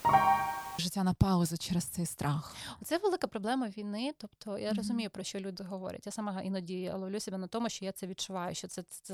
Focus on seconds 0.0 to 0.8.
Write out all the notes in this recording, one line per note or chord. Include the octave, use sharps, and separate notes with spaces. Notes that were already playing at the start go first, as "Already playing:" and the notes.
G5 A#5 C#6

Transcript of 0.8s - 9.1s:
життя на паузу через цей страх. Це велика проблема війни. Тобто я Мгм. розумію, про що люди говорять. Я сама іноді ловлю себе на тому, що я це відчуваю, що це, це